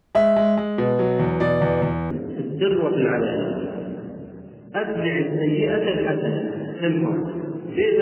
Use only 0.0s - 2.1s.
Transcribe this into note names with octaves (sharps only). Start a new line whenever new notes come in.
G#3 E5
G#3
G#3
B2
F#3
E2
B2 D5
E2
E2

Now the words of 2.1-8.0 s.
في السر وفي العلانية. أتبع السيئة الحسنة. تنفع ليه